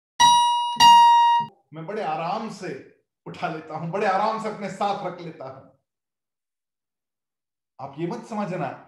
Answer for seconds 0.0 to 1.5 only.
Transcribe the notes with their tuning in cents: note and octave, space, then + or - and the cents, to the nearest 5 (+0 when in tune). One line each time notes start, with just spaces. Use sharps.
A#5 +45
A#5 +20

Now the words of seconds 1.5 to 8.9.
मैं बड़े आराम से उठा लेता हूँ, बड़े आराम से अपने साथ रख लेता हूँ। आप ये मत समझना